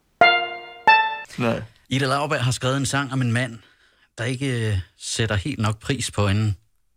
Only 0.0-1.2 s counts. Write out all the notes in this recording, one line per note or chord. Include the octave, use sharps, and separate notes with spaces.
F5
A5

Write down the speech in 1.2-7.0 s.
nej. Ida Lauberg har skrevet en sang om en mand, der ikke øh, sætter helt nok pris på hende,